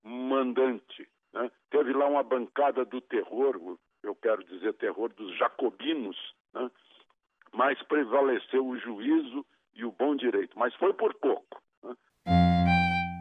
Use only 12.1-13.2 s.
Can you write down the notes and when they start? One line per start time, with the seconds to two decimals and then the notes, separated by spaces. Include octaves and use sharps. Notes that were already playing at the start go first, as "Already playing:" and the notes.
12.27 F2 F5
12.67 G5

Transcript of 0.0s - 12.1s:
mandante. Né? Teve lá uma bancada do terror, eu quero dizer terror dos jacobinos, né? mas prevaleceu o juízo e o bom direito, mas foi por pouco. Né?